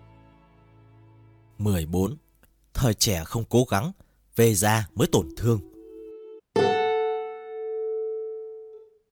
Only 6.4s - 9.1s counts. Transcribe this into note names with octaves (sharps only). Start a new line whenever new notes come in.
A4 F#5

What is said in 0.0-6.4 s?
14. Thời trẻ không cố gắng, về già mới tổn thương.